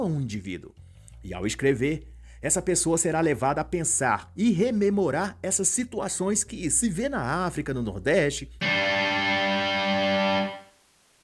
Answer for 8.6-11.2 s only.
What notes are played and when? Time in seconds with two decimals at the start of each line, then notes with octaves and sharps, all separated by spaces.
8.62 G3 D4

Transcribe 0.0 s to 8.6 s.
um indivíduo. E ao escrever, essa pessoa será levada a pensar e rememorar essas situações que se vê na África, no Nordeste